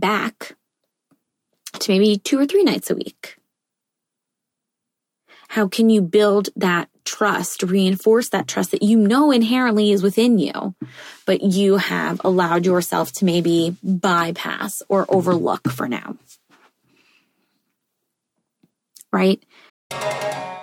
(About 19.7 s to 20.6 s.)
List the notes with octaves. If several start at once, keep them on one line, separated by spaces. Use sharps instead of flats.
F#3 A#3
G#3 B3
F#3 A#3
G#3
F#3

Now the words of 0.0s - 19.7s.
back to maybe two or three nights a week? How can you build that trust, reinforce that trust that you know inherently is within you, but you have allowed yourself to maybe bypass or overlook for now? Right?